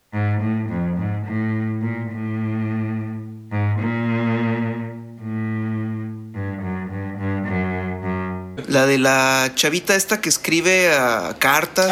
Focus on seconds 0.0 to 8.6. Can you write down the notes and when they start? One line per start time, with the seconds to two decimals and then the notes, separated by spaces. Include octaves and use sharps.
0.13 G#2
0.41 A2
0.69 F2
0.97 G#2
1.26 A2
1.82 A#2
2.11 A2
3.51 G#2
3.79 A#2
5.21 A2
6.35 G2
6.62 F#2
6.90 G2
7.18 G2
7.46 F#2
8.03 F#2